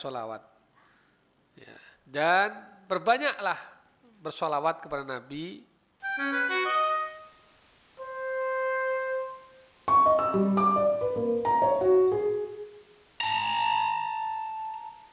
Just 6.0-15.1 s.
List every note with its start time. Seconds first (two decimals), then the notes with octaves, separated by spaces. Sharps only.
6.04 G5
6.18 C#4
6.32 B4
6.49 F#4
6.65 D#5
8.00 C5
9.88 C#6
10.06 D#5
10.19 E6
10.34 G3
10.57 D6
10.76 D5
11.01 B4
11.16 A#3
11.45 A#5
11.62 C#5
11.81 F#4
12.12 G#4
13.21 A5 A#5